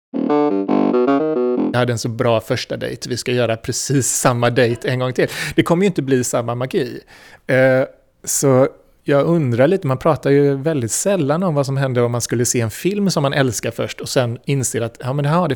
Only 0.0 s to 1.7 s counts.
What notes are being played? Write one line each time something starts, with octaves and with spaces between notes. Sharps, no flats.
D#1
D3
G2
G1
B2
C#3
D#3
B2
F1